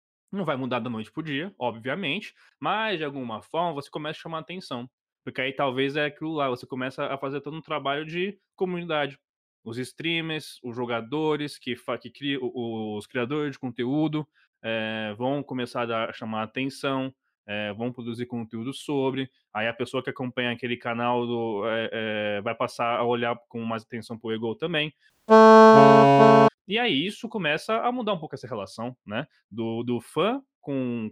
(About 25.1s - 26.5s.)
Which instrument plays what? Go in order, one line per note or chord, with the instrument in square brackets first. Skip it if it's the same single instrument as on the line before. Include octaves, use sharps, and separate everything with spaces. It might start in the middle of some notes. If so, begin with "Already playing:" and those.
[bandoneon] A3
C#3
A3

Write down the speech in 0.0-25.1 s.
não vai mudar da noite para o dia, obviamente, mas de alguma forma você começa a chamar atenção. Porque aí talvez é aquilo lá, você começa a fazer todo um trabalho de comunidade os streamers, os jogadores que, que criam, os criadores de conteúdo é, vão começar a chamar a atenção, é, vão produzir conteúdo sobre, aí a pessoa que acompanha aquele canal do, é, vai passar a olhar com mais atenção para o Ego também,